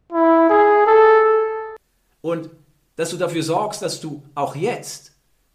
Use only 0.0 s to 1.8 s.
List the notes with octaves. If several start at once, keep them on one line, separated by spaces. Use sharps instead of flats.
E4
G#4
A4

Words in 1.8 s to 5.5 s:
und dass du dafür sorgst, dass du auch jetzt,